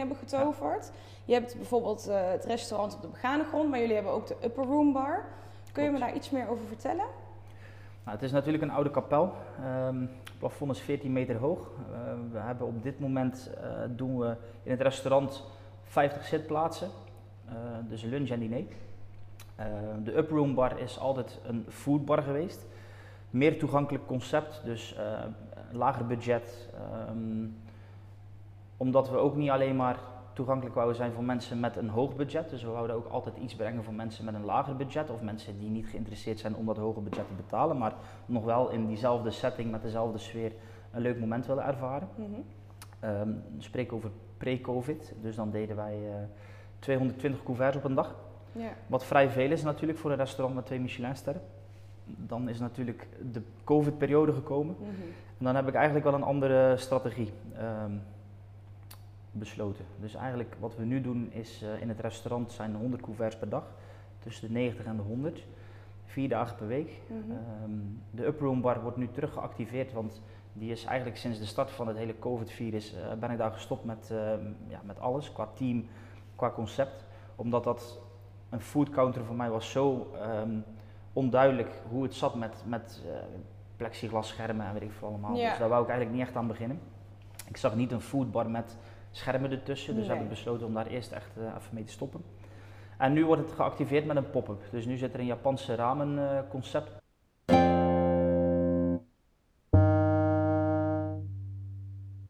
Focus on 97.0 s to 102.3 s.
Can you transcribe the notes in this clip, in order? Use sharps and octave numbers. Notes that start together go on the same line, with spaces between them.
F2 F3 C4 D5 G5
G2 D#3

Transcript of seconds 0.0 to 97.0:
hebben getoverd. Je hebt bijvoorbeeld het restaurant op de begane grond, maar jullie hebben ook de Upper Room Bar. Kun je me daar iets meer over vertellen? Nou, het is natuurlijk een oude kapel. Um, het plafond is 14 meter hoog. Uh, we hebben op dit moment uh, doen we in het restaurant 50 zitplaatsen, uh, dus lunch en diner. Uh, de uproom bar is altijd een foodbar geweest. Meer toegankelijk concept, dus lager budget. Um, omdat we ook niet alleen maar toegankelijk wouden zijn voor mensen met een hoog budget. Dus we wouden ook altijd iets brengen voor mensen met een lager budget. Of mensen die niet geïnteresseerd zijn om dat hoge budget te betalen. Maar nog wel in diezelfde setting, met dezelfde sfeer, een leuk moment willen ervaren. Mm -hmm. Um, spreek over pre-covid. Dus dan deden wij uh, 220 couverts op een dag. Ja. Wat vrij veel is natuurlijk voor een restaurant met twee Michelinsterren. Dan is natuurlijk de COVID-periode gekomen. Mhm. En dan heb ik eigenlijk wel een andere strategie ehm, besloten. Dus eigenlijk wat we nu doen is eh, in het restaurant zijn 100 couverts per dag. Tussen de 90 en de 100. Vier dagen per week. Mhm. Ehm, de Uproom Bar wordt nu terug geactiveerd, want die is eigenlijk sinds de start van het hele COVID-virus eh, ben ik daar gestopt met, ehm, ja, met alles, qua team, qua concept. Omdat dat een food counter voor mij was zo ehm, onduidelijk hoe het zat met, met eh, plexiglasschermen en weet ik veel allemaal. Ja. Dus daar wou ik eigenlijk niet echt aan beginnen. Ik zag niet een foodbar met schermen ertussen, dus Nee. heb ik besloten om daar eerst echt eh, even mee te stoppen. En nu wordt het geactiveerd met een pop-up. Dus nu zit er een Japanse ramen eh, concept,